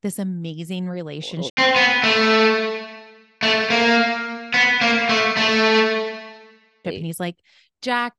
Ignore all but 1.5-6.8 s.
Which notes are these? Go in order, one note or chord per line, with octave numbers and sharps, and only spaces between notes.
C4
B3
A3
A3
A#3
B3
A#3
A3
A3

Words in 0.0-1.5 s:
this amazing relationship.